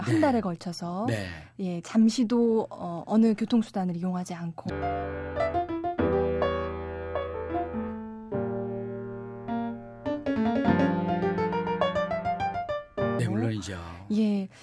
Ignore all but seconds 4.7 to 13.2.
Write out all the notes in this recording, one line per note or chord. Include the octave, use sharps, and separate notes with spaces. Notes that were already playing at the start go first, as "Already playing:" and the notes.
Already playing: E2 D3 G3
F5
D5
E5
F4
E4
F4
E2 E3 G3 E4
G4
C#5
C#5
A4
E4
F4
A3
A#2 G3
A#3
D4
C#4
A3
A#3
C#4
G2 F3 A#3
C#4
F4
G4
A4
A#4
A#4
C#5
D5
E5
F5
G5
F5
D5
A#2 G3 D5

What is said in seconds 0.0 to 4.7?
한 달에 걸쳐서. 네. 예, 잠시도 어, 어느 교통수단을 이용하지 않고.